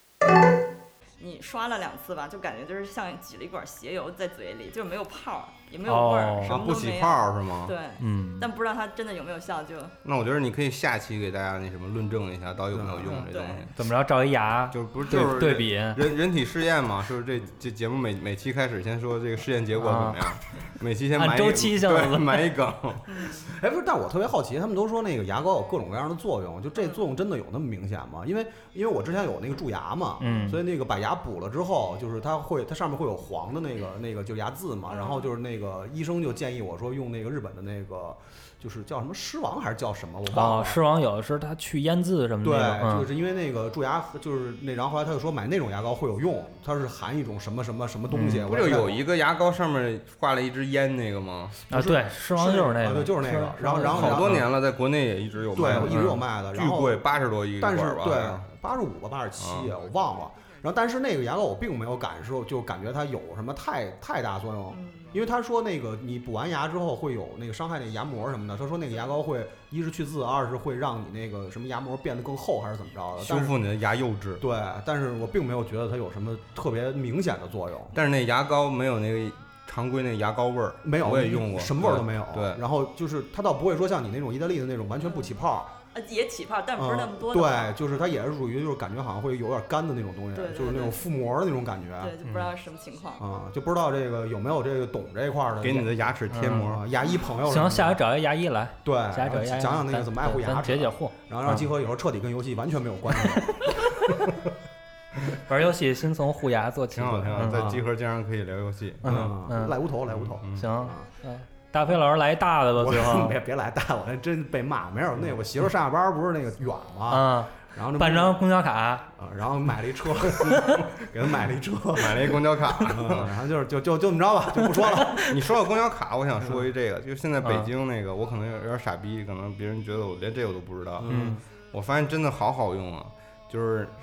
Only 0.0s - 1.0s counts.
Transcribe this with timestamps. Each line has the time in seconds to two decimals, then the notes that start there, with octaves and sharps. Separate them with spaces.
0.22 D5
0.29 F#4
0.36 A5
0.43 B4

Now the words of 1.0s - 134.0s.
你刷了两次吧，就感觉就是像挤了一管鞋油在嘴里，就是没有泡儿，也没有味儿，哦什么，不起。泡是吗？对，嗯，但不知道它真的有没有效，就那我觉得你可以下期给大家那什么论证一下，到底有没有用嗯这东西。怎么着？照一牙，就是不是对就是对比人人体试验嘛？就是这这节目每每期开始先说这个试验结果怎么样？每期先埋一按周期性的对埋一梗。哎，不是，但我特别好奇，他们都说那个牙膏有各种各样的作用，就这作用真的有那么明显吗？因为因为我之前有那个蛀牙嘛，嗯所以那个把牙补了之后，就是它会它上面会有黄的那个那个就牙渍嘛，然后就是那个医生就建议我说用那个日本的那个就是叫什么狮王还是叫什么我忘哦，了。狮王有的时候它去烟渍什么的对就是因为那个蛀牙，就是那，然后后来他就说买那种牙膏会有用，它是含一种什么什么什么东西，嗯不就有一个牙膏上面挂了一支烟那个吗？啊，对，狮王就是那个，啊对就是那个然后然后好多年了，在国内也一直有卖对，一直有卖的，然后巨贵，八十多一但是管吧。对八十五吧，八十七，啊我忘了。然后，但是那个牙膏我并没有感受，就感觉它有什么太太大作用，因为他说那个你补完牙之后会有那个伤害那个牙膜什么的。他说那个牙膏会一是去渍，二是会让你那个什么牙膜变得更厚，还是怎么着的。修复你的牙釉质。对，但是我并没有觉得它有什么特别明显的作用。但是那牙膏没有那个常规那牙膏味儿，没有，我也用过，什么味儿都没有。对，然后就是它倒不会说像你那种意大利的那种完全不起泡，呃也起泡，但不是那么多嗯。对，就是它也是属于就是感觉好像会有点干的那种东西，对对就是那种覆膜的那种感觉。对，就不知道什么情况。啊、就不知道这个有没有这个懂这一块儿的，给你的牙齿贴膜。啊牙医朋友行，下回找一牙医来，对，下回找牙医讲讲那个怎么爱护牙齿，解解惑，然后让集合以后彻底跟游戏完全没有关系。玩游戏先从护牙做起，挺好，挺好，嗯在集合经常可以聊游戏。嗯嗯赖无头，赖无头。行，嗯，大飞老师来一大的吧，最后 别别来大我，那真被骂。没有，那我媳妇上下班不是那个远吗？嗯，然后办张公交卡，啊，然后买了一车，给他买了一车， 买了一公交卡。嗯然后就是就就就这么着吧，就不说了。你说到公交卡，我想说一这个，就现在北京那个，我可能有点傻逼，可能别人觉得我连这个都不知道。嗯，我发现真的好好用啊，就是